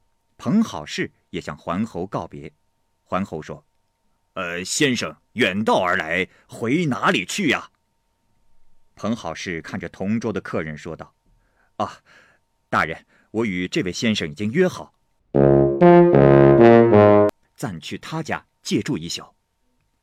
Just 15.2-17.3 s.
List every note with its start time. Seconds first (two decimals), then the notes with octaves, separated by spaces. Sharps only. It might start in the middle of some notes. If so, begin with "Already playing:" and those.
15.34 C#2
15.81 F3
16.13 C#2
16.59 A#2
16.92 G#2